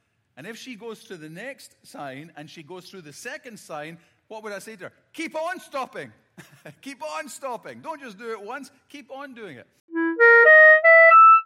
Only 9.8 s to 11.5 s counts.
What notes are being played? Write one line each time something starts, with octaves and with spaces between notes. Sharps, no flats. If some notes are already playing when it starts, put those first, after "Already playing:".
E4
A#4
D#5
E5
E6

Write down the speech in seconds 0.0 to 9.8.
And if she goes to the next sign and she goes through the second sign, what would I say to her? Keep on stopping. keep on stopping. Don't just do it once, keep on doing it.